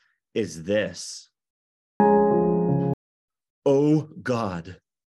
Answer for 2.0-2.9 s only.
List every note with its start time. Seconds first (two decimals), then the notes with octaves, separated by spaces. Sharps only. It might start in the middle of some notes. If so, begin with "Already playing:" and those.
Already playing: F3 G#3 C#4 G#5 A#5
2.31 F3
2.68 C#3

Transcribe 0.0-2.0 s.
is this